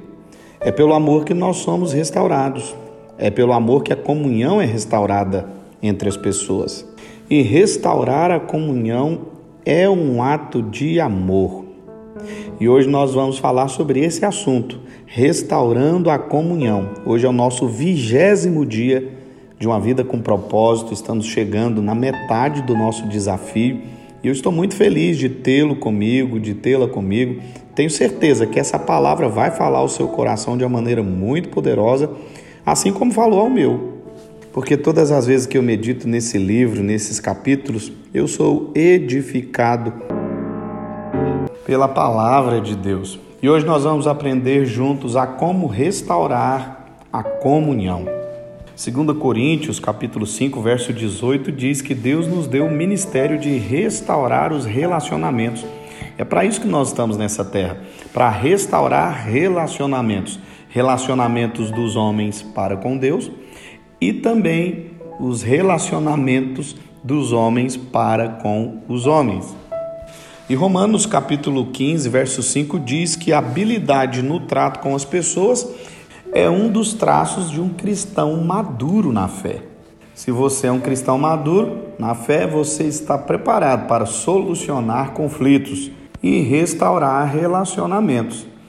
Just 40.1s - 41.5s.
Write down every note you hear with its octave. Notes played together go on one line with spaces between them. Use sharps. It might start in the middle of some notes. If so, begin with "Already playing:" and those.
Already playing: A1 A2 F3 G#3 C#4
F2 C#3 F#3 A3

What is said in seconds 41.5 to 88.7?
pela palavra de Deus. E hoje nós vamos aprender juntos a como restaurar a comunhão. 2 Coríntios, capítulo 5, verso 18 diz que Deus nos deu o ministério de restaurar os relacionamentos. É para isso que nós estamos nessa terra, para restaurar relacionamentos, relacionamentos dos homens para com Deus e também os relacionamentos dos homens para com os homens. E Romanos capítulo 15, verso 5 diz que a habilidade no trato com as pessoas é um dos traços de um cristão maduro na fé. Se você é um cristão maduro na fé, você está preparado para solucionar conflitos e restaurar relacionamentos.